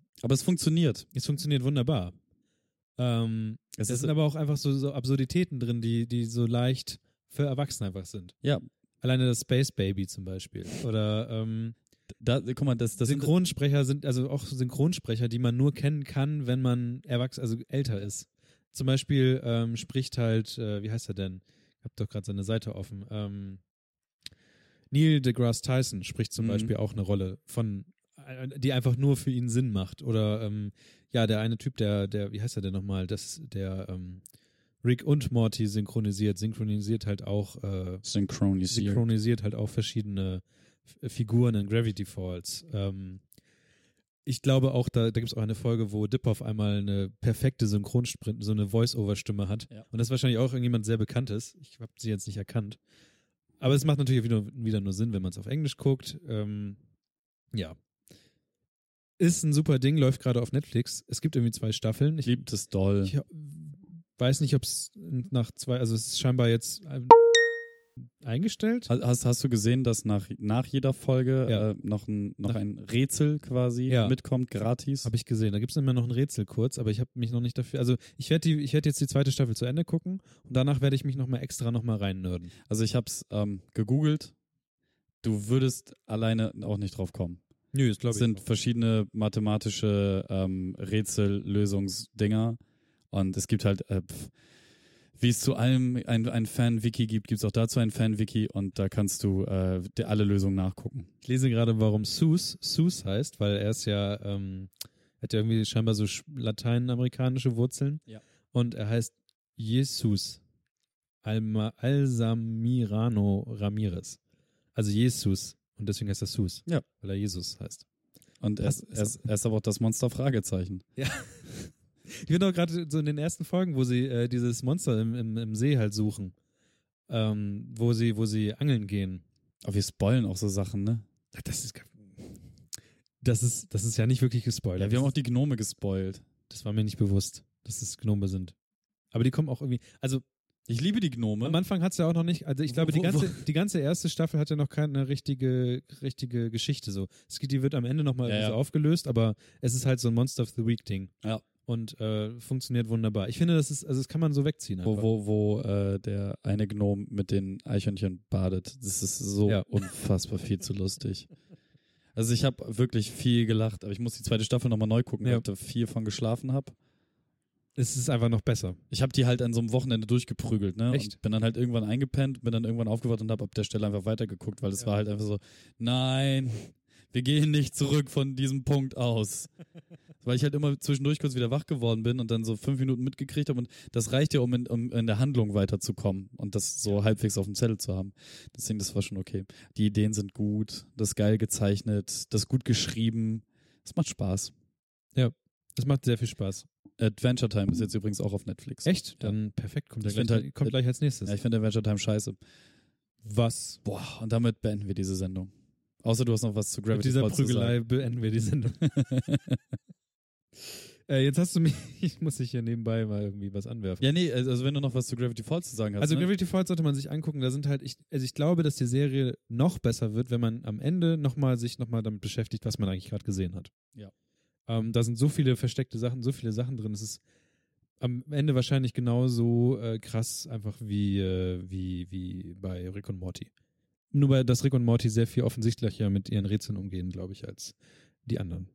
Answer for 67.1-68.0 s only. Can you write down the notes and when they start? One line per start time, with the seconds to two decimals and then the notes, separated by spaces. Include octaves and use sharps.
67.11 A#4
67.35 A#6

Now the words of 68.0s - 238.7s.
eingestellt. Hast, hast du gesehen, dass nach, nach jeder Folge Ja. äh, noch, ein, noch Nach- ein Rätsel quasi Ja. mitkommt, gratis? Habe ich gesehen. Da gibt's immer noch ein Rätsel kurz, aber ich habe mich noch nicht dafür. Also ich werde ich werde jetzt die zweite Staffel zu Ende gucken und danach werde ich mich noch mal extra noch mal reinnörden. Also ich hab's ähm, gegoogelt. Du würdest alleine auch nicht drauf kommen. Nö, das glaube Es ich. sind verschiedene mathematische ähm, Rätsellösungsdinger und es gibt halt, äh, pf, wie es zu allem ein, ein Fan-Wiki gibt, gibt's auch dazu ein Fan-Wiki und da kannst du äh, dir alle Lösungen nachgucken. Ich lese gerade, warum Sus Sus heißt, weil er ist ja, ähm, hat ja irgendwie scheinbar so sch- lateinamerikanische Wurzeln. Ja. Und er heißt Jesus Alma, Alsamirano Ramirez. Also Jesus. Und deswegen heißt er Sus. Ja. Weil er Jesus heißt. Und er er, ist, er ist aber auch das Monster-Fragezeichen. Ich bin auch gerade so in den ersten Folgen, wo sie äh, dieses Monster im, im, im See halt suchen. Ähm, wo sie, wo sie angeln gehen. Aber wir spoilen auch so Sachen, ne? Das ist, das ist, das ist ja nicht wirklich gespoilert. Ja, wir haben auch die Gnome gespoilt. das war mir nicht bewusst, dass es Gnome sind. Aber die kommen auch irgendwie, also Ich liebe die Gnome. am Anfang hat's ja auch noch nicht, also ich glaube, die Wo- wo- ganze, die ganze erste Staffel hat ja noch keine richtige, richtige Geschichte so. Es geht, die wird am Ende nochmal Ja, irgendwie ja. so aufgelöst, aber es ist halt so ein Monster of the Week Ding. Ja. Und äh, funktioniert wunderbar. Ich finde, das ist, also das kann man so wegziehen. wo, einfach. wo, wo äh, der eine Gnome mit den Eichhörnchen badet. Das ist so Ja. unfassbar viel zu lustig. Also ich habe wirklich viel gelacht, aber ich muss die zweite Staffel nochmal neu gucken, Ja. weil ich da viel von geschlafen habe. Es ist einfach noch besser. Ich habe die halt an so einem Wochenende durchgeprügelt, ne? Echt? Und bin dann halt irgendwann eingepennt, bin dann irgendwann aufgewacht und habe ab der Stelle einfach weitergeguckt, weil es Ja. war halt einfach so, nein, wir gehen nicht zurück von diesem Punkt aus. weil ich halt immer zwischendurch kurz wieder wach geworden bin und dann so fünf Minuten mitgekriegt habe und das reicht ja, um in, um in der Handlung weiterzukommen und das so halbwegs auf dem Zettel zu haben. Deswegen, das war schon okay. Die Ideen sind gut, das geil gezeichnet, das gut geschrieben, es macht Spaß. Es macht sehr viel Spaß. Adventure Time ist jetzt übrigens auch auf Netflix. Echt? Dann perfekt. Kommt, gleich, halt- kommt gleich als nächstes. Ja, ich finde Adventure Time scheiße. Was? Boah, und damit beenden wir diese Sendung. Außer du hast noch was zu Mit Gravity dieser Falls zu Prügelei sagen. beenden wir die Sendung. äh, jetzt hast du mich, ich muss dich hier nebenbei mal irgendwie was anwerfen. Ja, nee, also wenn du noch was zu Gravity Falls zu sagen hast. Also ne? Gravity Falls sollte man sich angucken. Da sind halt, ich, also ich glaube, dass die Serie noch besser wird, wenn man am Ende nochmal sich nochmal damit beschäftigt, was man eigentlich gerade gesehen hat. Ja. Ähm, da sind so viele versteckte Sachen, so viele Sachen drin. Es ist am Ende wahrscheinlich genauso äh, krass einfach wie, äh, wie, wie bei Rick und Morty. Nur bei, dass Rick und Morty sehr viel offensichtlicher mit ihren Rätseln umgehen, glaube ich, als die anderen.